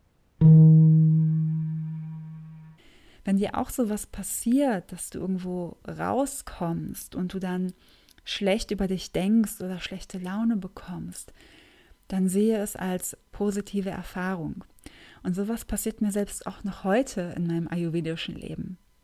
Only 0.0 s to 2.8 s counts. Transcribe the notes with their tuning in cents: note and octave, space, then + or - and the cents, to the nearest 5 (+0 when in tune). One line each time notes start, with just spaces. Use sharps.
D#3 +30